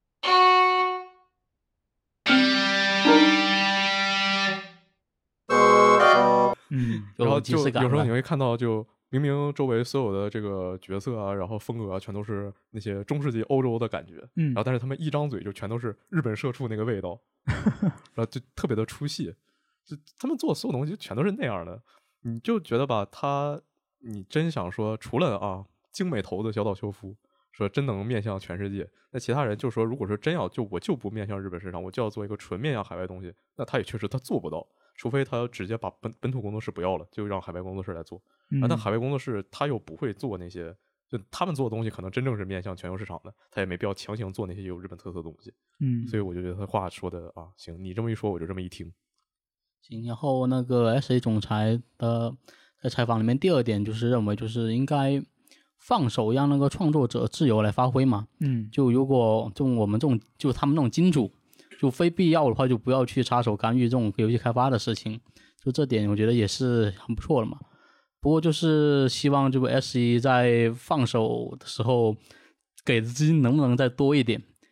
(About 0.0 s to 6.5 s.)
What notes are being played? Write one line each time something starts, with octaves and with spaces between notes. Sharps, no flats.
F#4
G3 C4 F6 C#7
D4 D#4 A#4
B2 G#3 C5 C#6 E6
F#4 D5 D#5 F5 G5
B2 G3